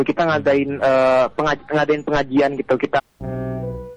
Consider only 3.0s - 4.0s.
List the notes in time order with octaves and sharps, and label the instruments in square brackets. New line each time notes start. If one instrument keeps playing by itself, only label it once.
[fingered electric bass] B1 [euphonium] C3
[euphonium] B4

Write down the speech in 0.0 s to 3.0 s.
Kita ngadain eh, pengaj- ngadain pengajian gitu. Kita